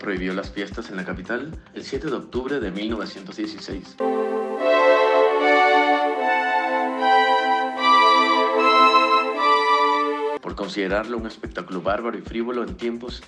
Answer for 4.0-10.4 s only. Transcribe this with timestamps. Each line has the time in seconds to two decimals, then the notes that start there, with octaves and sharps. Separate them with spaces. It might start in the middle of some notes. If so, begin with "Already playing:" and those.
Already playing: A3 C4 G4
4.61 D4 F#4 A4 C5 E5
5.41 D5 F#5
6.21 C4 E4 A4 F#5 A5
7.00 G5 B5
7.79 C4 E4 A4 B5 D6
8.59 C6 E6
9.38 D4 A4 B5 D6